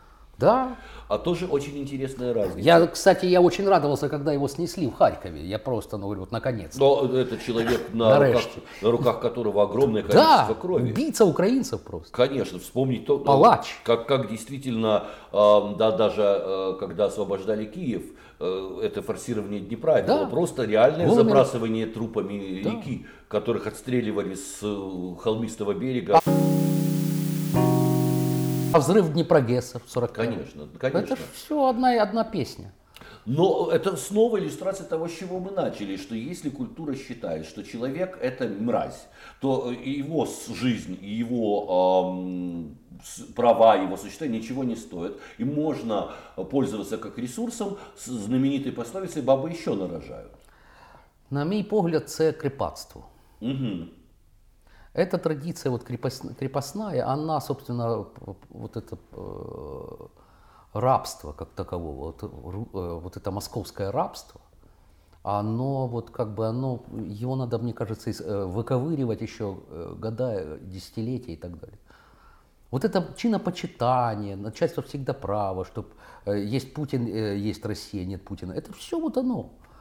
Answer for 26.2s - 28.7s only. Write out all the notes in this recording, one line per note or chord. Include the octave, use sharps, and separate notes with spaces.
D#3 F#3 C#4
C3 F3 C4 D#4 F#4